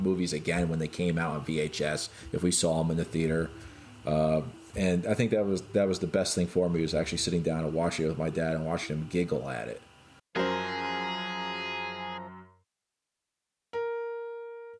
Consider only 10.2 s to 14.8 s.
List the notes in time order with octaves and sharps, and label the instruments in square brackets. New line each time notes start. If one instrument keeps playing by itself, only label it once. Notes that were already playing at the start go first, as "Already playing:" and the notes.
[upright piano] F#2 F#4 [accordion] F3 A#5 [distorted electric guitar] G#4 [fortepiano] A#4 C5
[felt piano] A#4